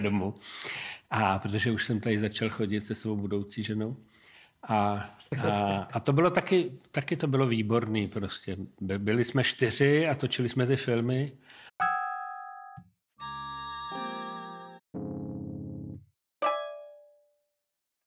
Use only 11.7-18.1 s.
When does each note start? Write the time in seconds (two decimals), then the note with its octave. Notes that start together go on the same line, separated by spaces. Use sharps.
11.80 F#5 G5 D#6 E6 G#6
13.20 C#2 A#5 D6 G#6
13.92 F3 G#3 A#3 C4 G4
14.94 F2 G#2 C#3
16.42 D5 E5 G#5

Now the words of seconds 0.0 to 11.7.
domů. A protože už jsem tady začal chodit se svou budoucí ženou. A, a, a to bylo taky, taky to bylo výborný prostě. Byli jsme čtyři a točili jsme ty filmy